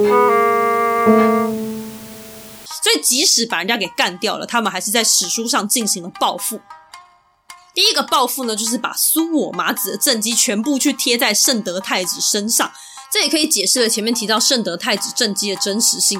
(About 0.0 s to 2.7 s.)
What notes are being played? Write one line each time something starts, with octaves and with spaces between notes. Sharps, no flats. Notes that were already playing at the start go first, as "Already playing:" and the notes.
Already playing: G#3
B3
A#3
A3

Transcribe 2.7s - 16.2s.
所以即使把人家给干掉了，他们还是在史书上进行了报复。第一个报复呢，就是把苏我麻子的政绩全部去贴在圣德太子身上，这也可以解释了前面提到圣德太子政绩的真实性。